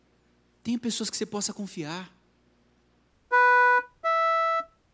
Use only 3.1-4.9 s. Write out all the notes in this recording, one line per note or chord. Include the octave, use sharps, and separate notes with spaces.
B4
E5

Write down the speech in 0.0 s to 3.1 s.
Tem pessoas que você possa confiar.